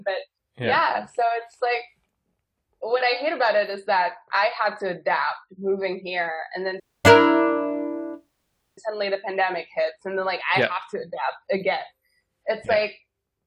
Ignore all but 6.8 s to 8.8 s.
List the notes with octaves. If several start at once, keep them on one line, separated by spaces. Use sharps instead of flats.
D4 E4 A#4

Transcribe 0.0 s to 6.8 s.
But Yeah. yeah. so it's like what I hate about it is that I had to adapt moving here and then